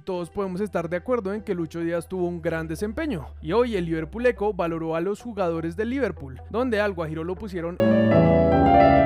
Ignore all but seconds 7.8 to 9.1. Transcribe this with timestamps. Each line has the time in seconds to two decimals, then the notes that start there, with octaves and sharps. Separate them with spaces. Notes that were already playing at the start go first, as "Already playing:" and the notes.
Already playing: A2 G3 C#5
7.91 D5
8.11 E2 C#3 E3 G3 E5
8.52 C#2 C#3 E3 G3 G5
8.66 F5
8.74 D5
8.80 E5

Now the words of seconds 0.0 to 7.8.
todos podemos estar de acuerdo en que Lucho Díaz tuvo un gran desempeño. Y hoy el Liverpool Eco valoró a los jugadores del Liverpool, donde al Guajiro lo pusieron